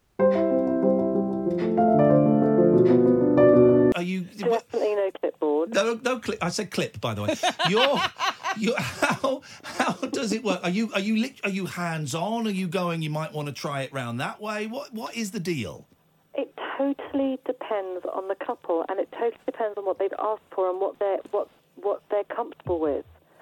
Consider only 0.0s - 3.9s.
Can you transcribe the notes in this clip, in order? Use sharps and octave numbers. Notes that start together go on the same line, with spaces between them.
G3 C5
E4
C4
E4
G3 C5
E4
G3
E4
F3
A3
A3 F5
E5
D3
D5
D3 C5
A3
A3
F3
B2
B3
B3
D4
B2 D5
B2
D4